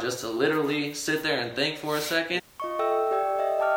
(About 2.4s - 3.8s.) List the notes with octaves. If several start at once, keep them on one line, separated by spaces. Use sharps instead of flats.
F4 D#5 C#6
A4 E5 G5 E6
G5
G4 D5 G5 E6
G4 D#5 E5
D#5 E5 G5 A5 D6 F6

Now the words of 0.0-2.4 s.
just to literally sit there and think for a second